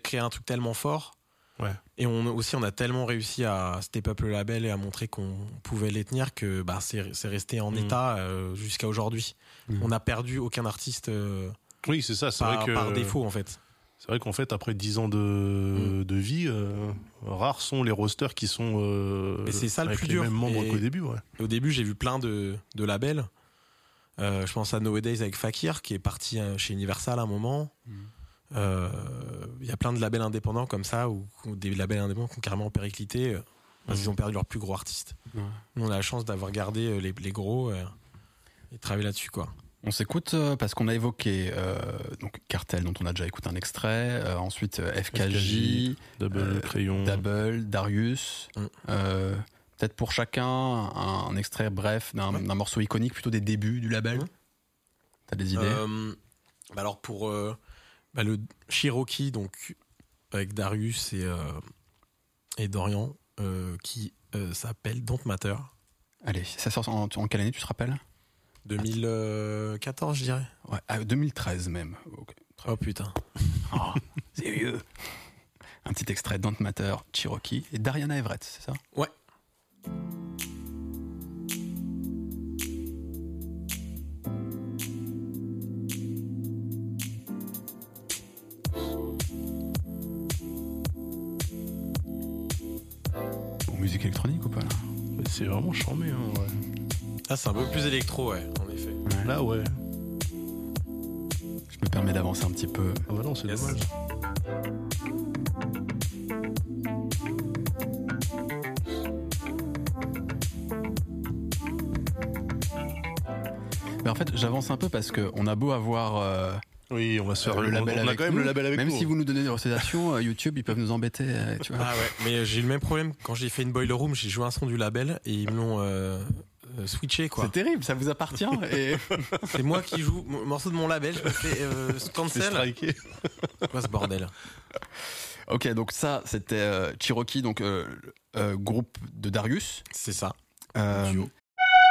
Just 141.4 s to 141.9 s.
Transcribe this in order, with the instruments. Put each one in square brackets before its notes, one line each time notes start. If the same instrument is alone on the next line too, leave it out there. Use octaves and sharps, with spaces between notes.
[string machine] F#5